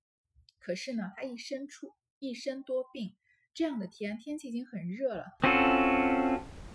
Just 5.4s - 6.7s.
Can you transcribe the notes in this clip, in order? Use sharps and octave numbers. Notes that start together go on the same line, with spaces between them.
C4 C#4 F4 F#4 A4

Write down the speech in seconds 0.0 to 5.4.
可是呢，她一身出一身多病，这样的天天气已经很热了，